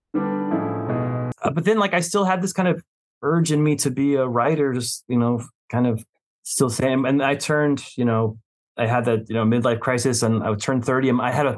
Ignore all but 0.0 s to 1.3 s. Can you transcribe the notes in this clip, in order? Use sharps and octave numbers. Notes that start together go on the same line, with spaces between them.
D3 G3 B3 D4
A2 F3 G#3 C#4 E4
B1 B2 G#3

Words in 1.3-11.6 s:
uh, but then like I still had this kind of urge in me to be a writer, just, you know, kind of still saying, and I turned, you know, I had that, you know, midlife crisis and I turned 30 I had